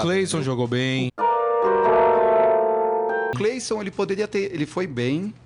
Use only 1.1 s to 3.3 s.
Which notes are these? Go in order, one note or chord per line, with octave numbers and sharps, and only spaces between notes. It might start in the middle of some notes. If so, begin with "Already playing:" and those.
A#4 B4 D5 F5
G3 F#4 C5
B2 A3 A#3
F4 E5 F5
F3
G5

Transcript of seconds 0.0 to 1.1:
Cleison jogou bem.